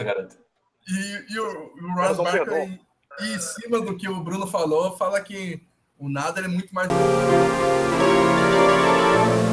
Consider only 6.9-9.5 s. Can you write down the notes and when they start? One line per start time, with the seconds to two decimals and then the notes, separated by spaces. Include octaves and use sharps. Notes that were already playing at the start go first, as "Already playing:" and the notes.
Already playing: C#3 F3 A#3 G4
7.29 C#3 F3 A#3 F4
7.60 F4
7.92 C#3 F3 A#3 E4
8.00 C#5
8.07 A#4
8.22 C#5
8.37 D5
8.52 C#3 F3 A#3 D5
8.69 C#5
8.84 A4
8.99 A4
9.14 A#2 F3 A3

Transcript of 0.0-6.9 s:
garoto. E, e o, o Ross Barkley, em cima do que o Bruno falou, fala que o Nader é muito mais